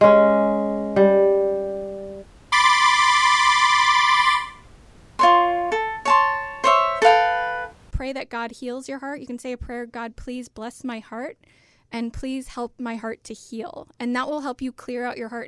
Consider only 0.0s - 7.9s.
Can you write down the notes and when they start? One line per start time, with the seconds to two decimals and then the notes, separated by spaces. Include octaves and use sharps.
0.01 G#3 C#4
0.96 G3
2.52 B5 C6 D6 A6
5.19 F4 C#5 C6
5.72 A4
6.05 C#5 A5 C6
6.64 C5 C#5 E5
7.02 A4 B4 F5 G5